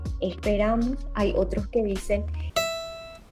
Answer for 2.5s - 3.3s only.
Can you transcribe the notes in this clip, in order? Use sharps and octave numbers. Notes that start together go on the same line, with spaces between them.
E5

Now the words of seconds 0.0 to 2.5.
esperamos. Hay otros que dicen,